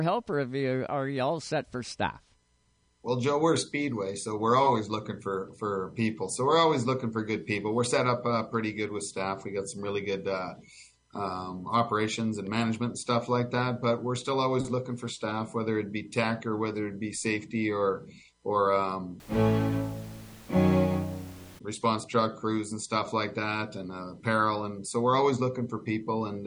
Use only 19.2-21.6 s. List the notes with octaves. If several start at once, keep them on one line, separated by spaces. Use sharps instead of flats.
A1 A2 E3 A3 C#4
F#2 D#3 F#3 C#4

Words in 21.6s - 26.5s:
response truck crews and stuff like that, and uh, apparel. And so we're always looking for people. And